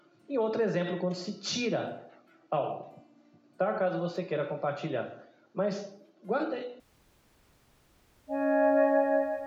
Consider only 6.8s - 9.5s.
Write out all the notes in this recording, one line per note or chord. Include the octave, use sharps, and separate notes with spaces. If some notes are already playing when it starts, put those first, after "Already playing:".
C#4 C#5 D#5 G#5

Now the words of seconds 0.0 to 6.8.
E outro exemplo, quando se tira algo, tá? Caso você queira compartilhar. Mas guarda